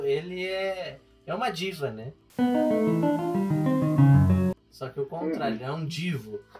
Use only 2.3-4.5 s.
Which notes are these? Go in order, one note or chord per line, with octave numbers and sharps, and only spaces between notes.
B3
D#4
A3
E3
D4
F4
G3
D#3
C4
D#3
C#3
F#2
F#3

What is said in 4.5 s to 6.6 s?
Só que o contrário, Uhum. é um divo,